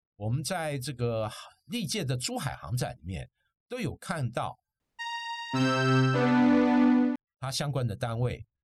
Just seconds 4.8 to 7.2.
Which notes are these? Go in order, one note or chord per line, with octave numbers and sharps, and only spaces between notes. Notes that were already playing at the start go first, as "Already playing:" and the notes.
A#5
C3 E6 G6
B3 D4